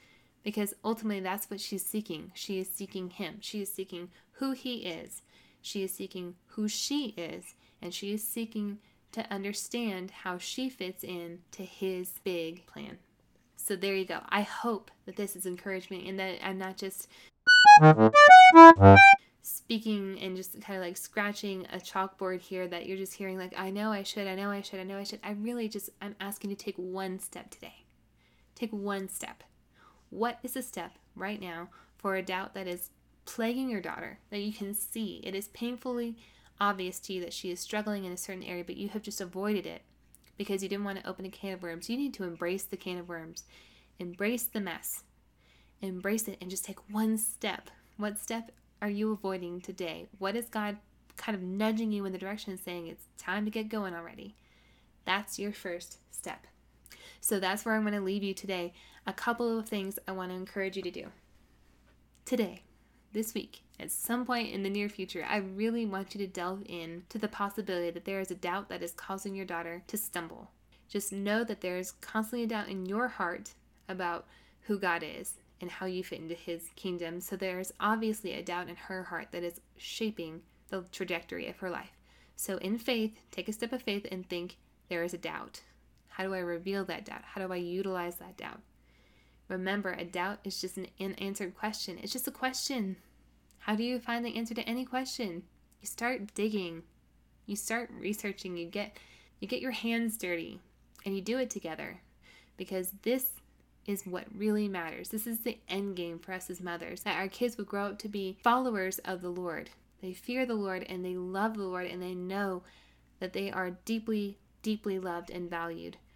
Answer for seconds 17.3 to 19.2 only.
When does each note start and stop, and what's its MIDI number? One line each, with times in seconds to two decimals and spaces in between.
17.48 17.64 90
17.66 17.76 80
17.80 17.91 51
17.95 18.07 45
18.15 18.27 74
18.30 18.50 78
18.55 18.70 64
18.78 18.95 43
18.95 19.13 79